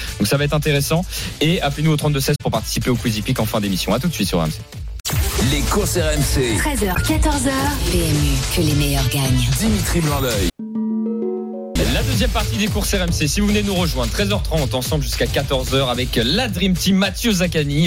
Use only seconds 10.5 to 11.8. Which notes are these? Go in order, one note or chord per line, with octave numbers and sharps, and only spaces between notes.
A3
A3
F4
A#4
F#4
F#4
C#5